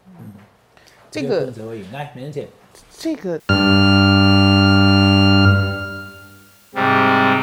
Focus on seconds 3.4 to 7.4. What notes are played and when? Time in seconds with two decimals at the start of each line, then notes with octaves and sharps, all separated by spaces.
3.49 G2 F6
6.75 G#2 C3 G3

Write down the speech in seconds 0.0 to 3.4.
这个则会赢。来，美人姐，这个